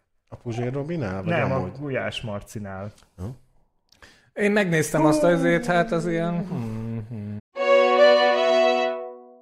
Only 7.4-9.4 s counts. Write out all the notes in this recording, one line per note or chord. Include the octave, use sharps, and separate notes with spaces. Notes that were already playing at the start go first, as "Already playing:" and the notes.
B3 F#4 C#5
D5
E5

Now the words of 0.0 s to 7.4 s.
A Puzsér Robinál? Vagy Nem, amúgy? a Gulyás Marcinál. Én megnéztem azt azért, hát az ilyen...